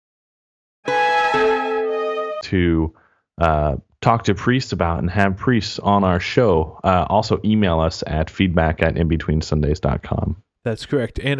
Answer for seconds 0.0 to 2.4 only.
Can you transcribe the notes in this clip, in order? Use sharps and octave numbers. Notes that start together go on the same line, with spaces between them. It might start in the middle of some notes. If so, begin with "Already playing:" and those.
B4 E5 G#5 A5
C4 A4
D#5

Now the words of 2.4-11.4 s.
to uh, talk to priests about and have priests on our show, uh, also email us at feedback at inbetweensundays.com. That's correct. And